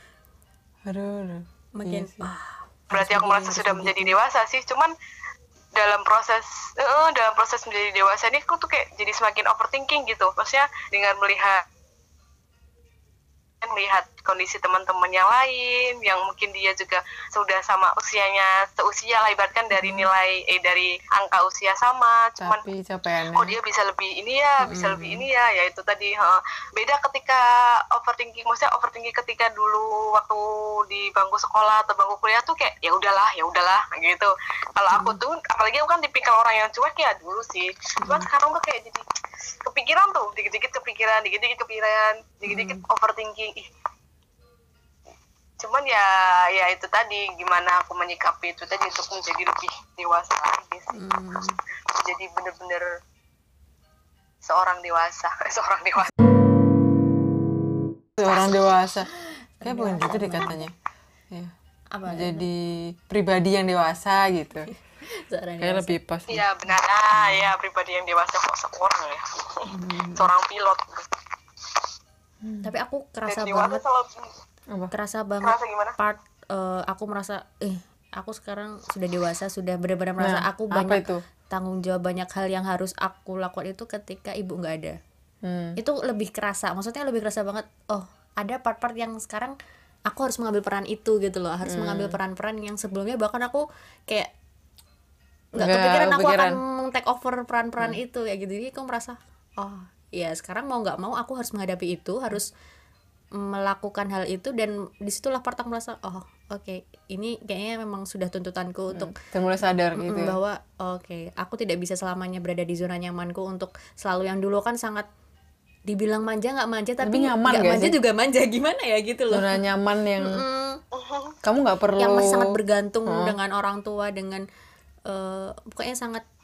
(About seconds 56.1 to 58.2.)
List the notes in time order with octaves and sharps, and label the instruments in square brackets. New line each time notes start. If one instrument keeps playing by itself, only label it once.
[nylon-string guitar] G#2 C#3 E3 A#3 C#4